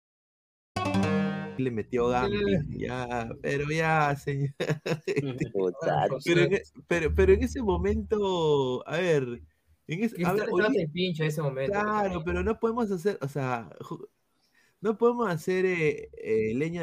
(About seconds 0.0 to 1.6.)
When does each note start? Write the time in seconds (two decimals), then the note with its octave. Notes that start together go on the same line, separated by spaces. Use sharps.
0.76 F#4
0.85 D4
0.94 G3
1.03 D#3